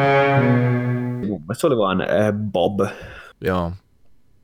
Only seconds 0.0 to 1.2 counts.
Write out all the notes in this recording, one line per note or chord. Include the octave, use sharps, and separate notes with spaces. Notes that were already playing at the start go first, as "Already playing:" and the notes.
Already playing: C#3
B2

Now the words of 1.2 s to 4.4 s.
mun mielestä se oli vaan äh, Bob. Joo.